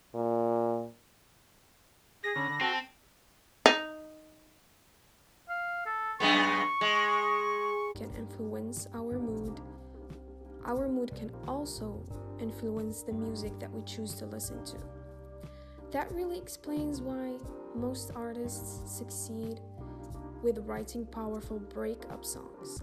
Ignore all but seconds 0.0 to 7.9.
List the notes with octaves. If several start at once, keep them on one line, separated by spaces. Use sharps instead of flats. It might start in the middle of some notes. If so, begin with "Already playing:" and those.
A#2
G#4 A#6
D3 C#4 B5
D3
C4 F#4 A4 A5
D#4
F5
A4
F#2 G#3 B3 C#6
G#3